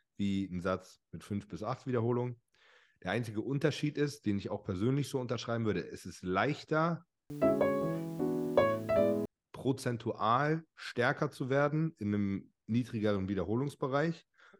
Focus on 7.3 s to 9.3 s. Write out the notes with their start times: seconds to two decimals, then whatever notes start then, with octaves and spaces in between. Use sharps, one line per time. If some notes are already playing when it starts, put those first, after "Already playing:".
Already playing: D3
7.42 G#3 C#4 E4 F#4 E5
7.61 C#5
7.81 E3
8.19 B3 D4 F#4
8.57 A2 C#5
8.89 E5
8.96 G#3 B3 E4 D5